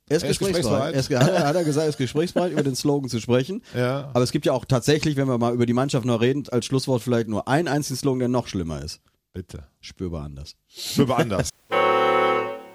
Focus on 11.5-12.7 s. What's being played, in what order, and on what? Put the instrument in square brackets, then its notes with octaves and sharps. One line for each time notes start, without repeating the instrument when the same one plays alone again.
[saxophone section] A2 F#3 C4 B4 C#5